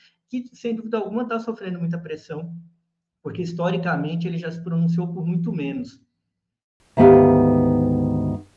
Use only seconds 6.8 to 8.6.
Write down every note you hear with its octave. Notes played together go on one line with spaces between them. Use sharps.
D2 G#2 D#3 B3 G4 F5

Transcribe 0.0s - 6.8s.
que sem dúvida alguma está sofrendo muita pressão, porque historicamente ele já se pronunciou por muito menos.